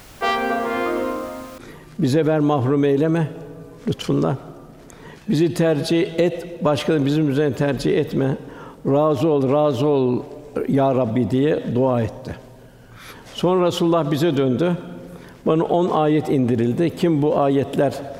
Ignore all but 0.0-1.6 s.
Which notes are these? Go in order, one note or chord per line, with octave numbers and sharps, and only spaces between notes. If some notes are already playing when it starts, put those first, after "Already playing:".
A#3 G4
C4
A#3
A#3 F4
C4
D#4
C4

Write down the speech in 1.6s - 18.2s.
Bize ver mahrum eyleme lütfunla. Bizi tercih et, başkalarını bizim üzerine tercih etme. Razı ol, razı ol ya Rabbi diye dua etti. Sonra Resulullah bize döndü. Bana on ayet indirildi. Kim bu ayetler